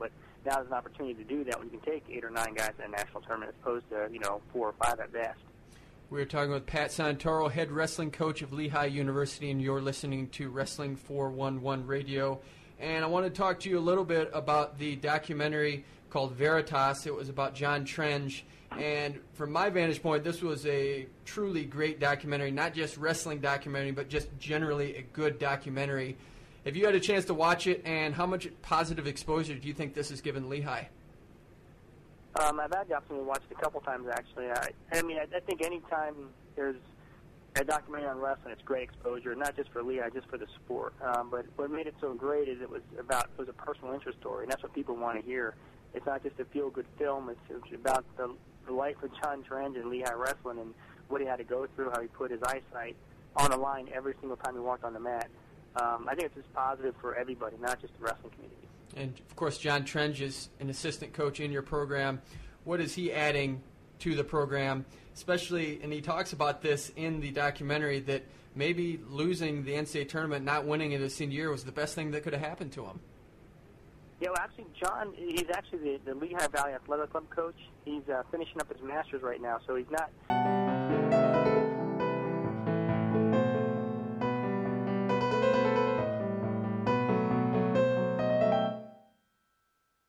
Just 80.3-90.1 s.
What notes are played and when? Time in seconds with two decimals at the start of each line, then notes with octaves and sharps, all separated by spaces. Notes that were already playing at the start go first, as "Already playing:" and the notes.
Already playing: B2 G3 F#5 A5
80.45 G3
80.67 C3
80.89 D#3 A3
81.12 C3 E5
81.23 D#5
81.34 D#3 A3 B4
81.45 A4
81.56 C3 A4
81.78 E3 G3
82.00 C3 B4
82.22 E3 G3
82.44 A2
82.66 E3 A3
82.89 A2
83.11 E3 A3
83.32 B2 C5
83.54 A3
83.77 B2
83.99 A3
84.21 B2 B4
84.43 G3
84.65 B2
84.87 G3
85.09 B2 B4
85.21 B4
85.31 A3 B4
85.42 C5
85.53 B2 B4
85.65 A4
85.76 A3 B4
85.86 C5
85.98 A2 D#5
86.20 G3
86.42 A2
86.64 G3
86.86 B2 B4
87.08 F#3 A3
87.31 B2
87.53 F#3 A3
87.74 B2 C5
87.97 F#3 A3
88.19 B2 D#5
88.30 D#5
88.41 F#3 A3 E5
88.52 G5